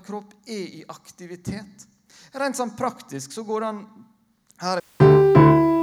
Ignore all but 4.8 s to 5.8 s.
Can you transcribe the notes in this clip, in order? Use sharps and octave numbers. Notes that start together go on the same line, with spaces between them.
D2 D3 G4
D2 D3 E4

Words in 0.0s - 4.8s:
kropp er i aktivitet. Rent sånn praktisk så går det an her